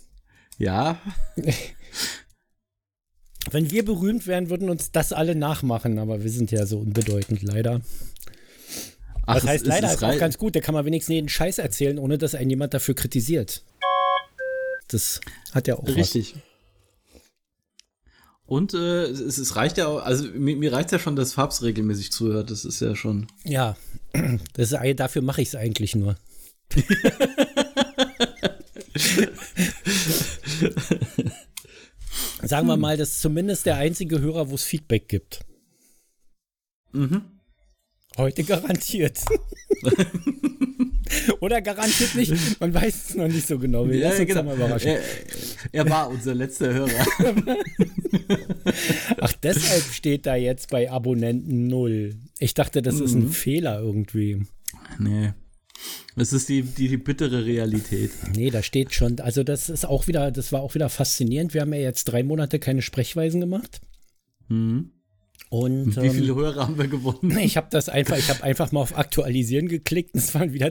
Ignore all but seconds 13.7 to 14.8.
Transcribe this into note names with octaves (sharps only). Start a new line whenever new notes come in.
C#5 F#5 C6 C#6
C5